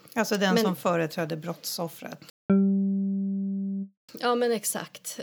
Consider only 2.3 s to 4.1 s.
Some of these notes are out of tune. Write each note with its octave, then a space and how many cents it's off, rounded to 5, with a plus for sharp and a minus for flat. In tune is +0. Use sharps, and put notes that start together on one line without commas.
G3 -5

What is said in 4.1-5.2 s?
Ja men exakt.